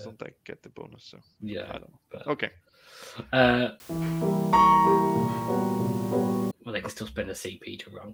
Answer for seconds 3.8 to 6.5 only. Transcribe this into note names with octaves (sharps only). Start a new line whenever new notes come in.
E3
G3 A#3 E4 G4
E3 A#5 C#6
G3 A#3 E4 G4
A#2
G3 B3 F#4 C#5
A#2
G3 B3 F#4 C#5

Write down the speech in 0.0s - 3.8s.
Yeah. don't like, get the bonus, so yeah, I Yeah. don't know. But, Okay. Uh,